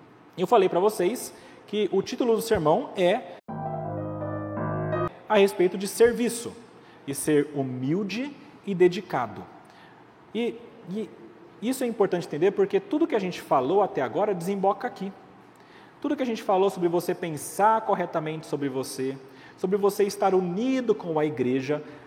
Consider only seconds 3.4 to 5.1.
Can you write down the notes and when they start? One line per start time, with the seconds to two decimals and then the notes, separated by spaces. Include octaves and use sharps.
3.48 G#1 G5
3.66 E5
3.73 F5
3.85 G#2
3.97 D#5
4.20 G#2 D5
4.57 G#1
4.92 F3 D#5